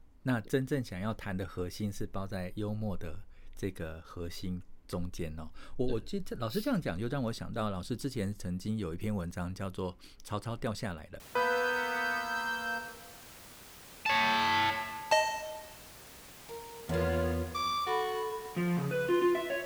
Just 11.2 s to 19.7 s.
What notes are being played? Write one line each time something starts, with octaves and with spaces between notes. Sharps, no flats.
A#3 B3 B4 E6 G6
C#5 A5
D#5 A5
A#4
E2 D3 A#3 B3 F4 C#5
D6
F#4 A4 B5
F3
C#3
B4
F4
F4
E5
C#5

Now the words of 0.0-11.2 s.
那真正想要谈的核心是包在幽默的这个核心中间哦。我我记得老师这样讲，就让我想到老师之前曾经有一篇文章叫做《曹操掉下来了》。